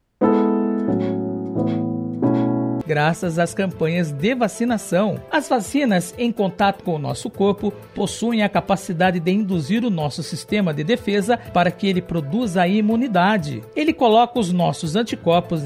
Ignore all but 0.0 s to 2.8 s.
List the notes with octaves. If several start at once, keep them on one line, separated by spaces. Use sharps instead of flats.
G#3 B3 E4 A4
A2 F#3 C#4
A2 E3 B3
B2 A3 C#4 E4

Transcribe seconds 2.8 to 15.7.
graças às campanhas de vacinação. As vacinas, em contato com o nosso corpo, possuem a capacidade de induzir o nosso sistema de defesa para que ele produza a imunidade. Ele coloca os nossos anticorpos